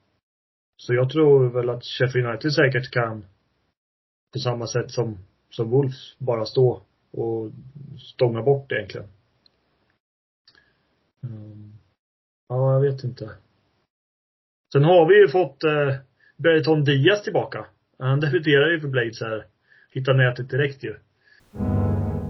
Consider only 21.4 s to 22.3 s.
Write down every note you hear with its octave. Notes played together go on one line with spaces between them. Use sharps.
G1 D#2 A2 G#3 B3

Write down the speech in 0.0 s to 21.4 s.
Så jag tror väl att Sheffield United säkert kan på samma sätt som, som Wolves bara stå och stånga bort det egentligen. Mm. Ja, jag vet inte. Sen har vi ju fått eh, Berton Diaz tillbaka. Han debuterade ju för Blades här. Hittade nätet direkt ju.